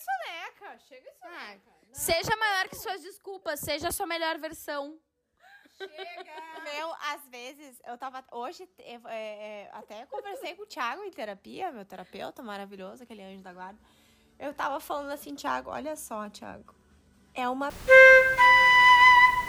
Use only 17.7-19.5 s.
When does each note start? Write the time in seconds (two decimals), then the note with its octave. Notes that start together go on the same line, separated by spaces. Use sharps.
17.88 C5
18.38 B5